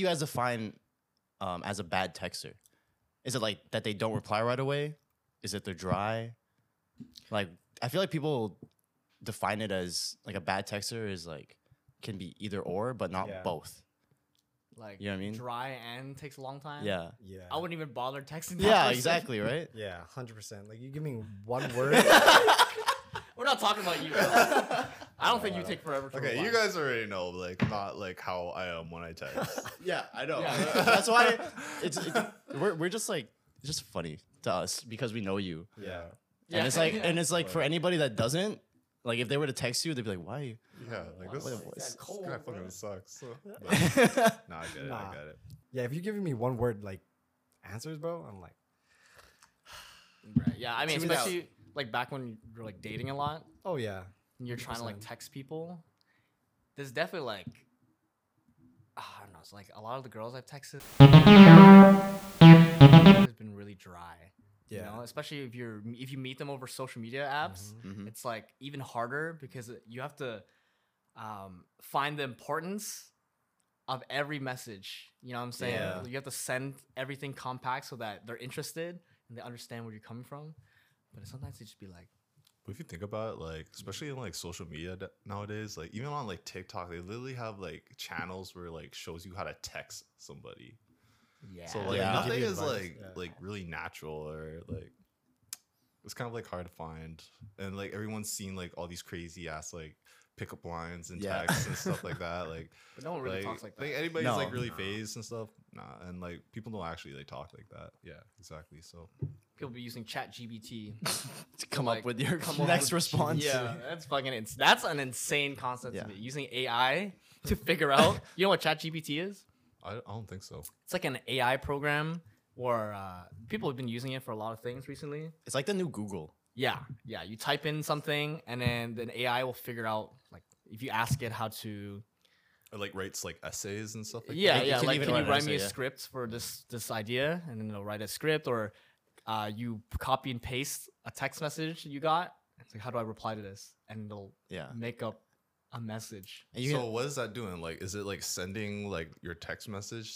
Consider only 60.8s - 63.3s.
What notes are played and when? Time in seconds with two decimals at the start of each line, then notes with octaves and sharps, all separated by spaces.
61.00 C#3
61.13 D#3
61.26 G#3
61.36 G3
61.46 E3
61.57 G3
62.41 E3
62.81 C#3
62.93 E3
63.06 G3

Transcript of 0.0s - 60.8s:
you guys define um, as a bad texter? Is it like that they don't reply right away? Is it they're dry? Like I feel like people define it as like a bad texter is like can be either or, but not Yeah. both. Like, You know what I mean? Dry and takes a long time. Yeah. yeah. I wouldn't even bother texting. That Yeah, person. exactly, right? yeah, hundred percent. Like you give me one word. We're not talking about you. I don't think you take forever to Okay, reply. you guys already know like not like how I am when I text. Yeah, I know. Yeah. That's why it's, it's we're we're just like it's just funny to us because we know you. yeah. Yeah. And it's like and it's like for anybody that doesn't, like if they were to text you, they'd be like, "Why?" yeah, like this, What- this cold, guy bro? fucking sucks. But- nah, I get it. Nah. I get it. Yeah, if you're giving me one word like answers, bro, I'm like, Right, Yeah, I mean, Tune out. especially like back when you were like dating a lot, oh yeah. and you're trying to like text people. There's definitely like, ah, I don't know. It's like a lot of the girls I've texted